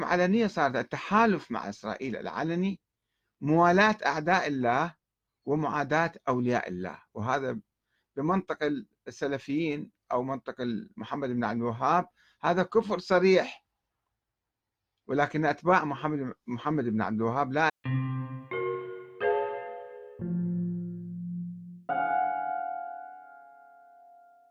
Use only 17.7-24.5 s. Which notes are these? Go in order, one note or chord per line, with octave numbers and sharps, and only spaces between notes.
C3
F#4 A#4
G#4 B4 C#5 F5 A5
A2 F3
F5 F#5 G#5